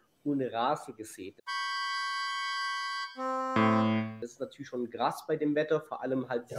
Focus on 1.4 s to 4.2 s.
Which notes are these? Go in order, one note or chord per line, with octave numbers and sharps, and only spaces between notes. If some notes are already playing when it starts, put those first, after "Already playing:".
B5 C#6 G6
C4
A2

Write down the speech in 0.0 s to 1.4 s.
und Rasen gesät.